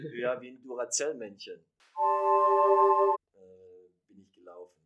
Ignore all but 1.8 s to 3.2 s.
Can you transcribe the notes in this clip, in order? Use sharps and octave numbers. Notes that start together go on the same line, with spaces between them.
G4 D5 A5 C6